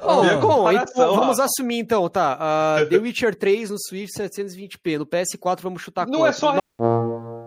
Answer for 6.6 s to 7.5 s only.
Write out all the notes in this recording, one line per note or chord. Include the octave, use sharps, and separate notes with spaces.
A#2